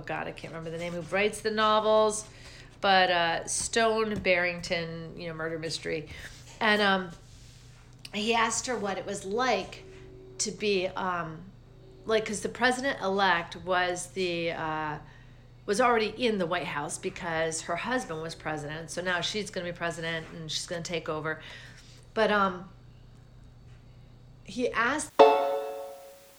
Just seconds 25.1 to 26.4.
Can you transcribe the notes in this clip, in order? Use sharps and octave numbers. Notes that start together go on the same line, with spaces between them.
A4 C#5 F5 F#5 A5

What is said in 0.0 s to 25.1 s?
god, I can't remember the name. Who writes the novels? But uh, Stone Barrington, you know, murder mystery, and um, he asked her what it was like to be um, like because the president elect was the uh, was already in the White House because her husband was president. So now she's going to be president and she's going to take over. But um, he asked